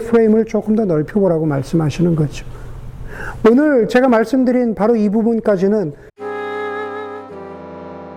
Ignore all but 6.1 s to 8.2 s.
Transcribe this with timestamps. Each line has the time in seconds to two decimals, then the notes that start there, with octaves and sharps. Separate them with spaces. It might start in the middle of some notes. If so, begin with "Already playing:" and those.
6.18 G2 G3 C4 G#4
7.28 F2 E3 G3 G4 G#4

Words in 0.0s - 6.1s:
프레임을 조금 더 넓혀보라고 말씀하시는 거죠. 오늘 제가 말씀드린 바로 이 부분까지는